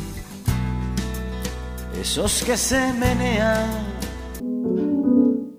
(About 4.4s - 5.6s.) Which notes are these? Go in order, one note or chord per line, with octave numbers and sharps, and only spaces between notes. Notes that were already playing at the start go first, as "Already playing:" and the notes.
Already playing: G#3 B3
F#3 A3
D4
C#4
B3
A3 C#4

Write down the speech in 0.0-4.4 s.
esos que se menean